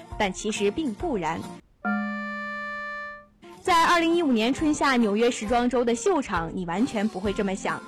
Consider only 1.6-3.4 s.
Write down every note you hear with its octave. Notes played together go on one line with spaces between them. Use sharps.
G#3 D5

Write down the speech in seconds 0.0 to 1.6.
但其实并不然。